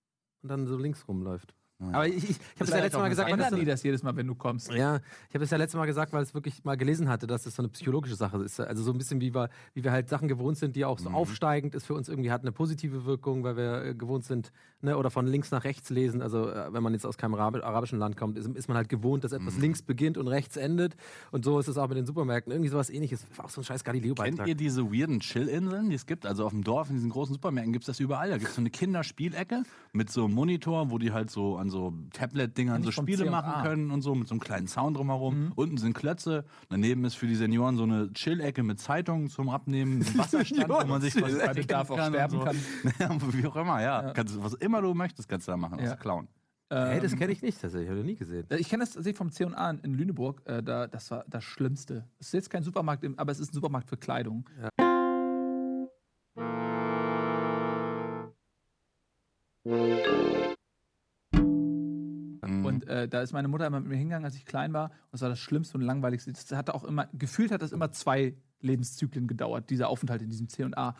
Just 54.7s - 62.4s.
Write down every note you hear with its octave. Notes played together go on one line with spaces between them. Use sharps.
C4 F4
A#2 E3 A#3 A4
A#2 F4 A4 C5
D#1 D4 G#4
E3 D4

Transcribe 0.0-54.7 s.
und dann so links rumläuft. Aber ich, ich, ich habe das ja letztes Mal gesagt, weil das so, die das jedes Mal, wenn du kommst? ja, ich habe das ja letztes Mal gesagt, weil es wirklich mal gelesen hatte, dass das so eine psychologische Sache ist. Also so ein bisschen wie wir, wie wir halt Sachen gewohnt sind, die auch so aufsteigend ist für uns irgendwie hat eine positive Wirkung, weil wir äh, gewohnt sind, ne, oder von links nach rechts lesen. Also äh, wenn man jetzt aus keinem Arabi- arabischen Land kommt, ist, ist man halt gewohnt, dass etwas links beginnt und rechts endet. Und so ist es auch mit den Supermärkten. Irgendwie sowas ähnliches. Auch so ein scheiß Kennt Galileo-Beitrag. ihr diese weirden Chill-Inseln, die es gibt? Also auf dem Dorf, in diesen großen Supermärkten gibt es das überall. Da gibt es so eine Kinderspielecke mit so einem Monitor, wo die halt so an so Tablet-Dingern so Spiele machen können und so, mit so einem kleinen Sound drumherum. Unten sind Klötze. Daneben ist für die Senioren so eine Chill-Ecke mit Zeitungen zum Abnehmen, ein Wasserstand, wo man sich was Bei Bedarf auch sterben so. kann. Ja, wie auch immer, ja. Kannst, du- was immer du möchtest, kannst du da machen, Ja. außer klauen. Hey, das kenne ich nicht, tatsächlich. Habe ich nie gesehen. Ich kenne das tatsächlich vom C&A in- Lüneburg. Äh, da, das war das Schlimmste. Es ist jetzt kein Supermarkt, aber es ist ein Supermarkt für Kleidung.